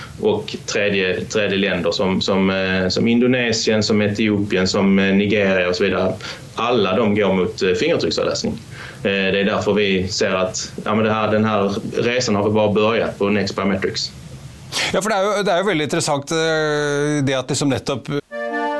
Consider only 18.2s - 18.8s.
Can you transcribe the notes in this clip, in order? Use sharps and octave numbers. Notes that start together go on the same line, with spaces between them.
A#3 D5
D4 D5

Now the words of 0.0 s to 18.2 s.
och tredje, tredje länder som, som, eh, som Indonesien, som Etiopien, som eh, Nigeria och så vidare. Alla de går mot eh, fingeravtrycksavläsning. Det är därför vi ser att ja, här, den här resan har vi bara börjat på Next Biometrics. Ja, for det er, jo, det er jo veldig interessant eh, det at liksom nettopp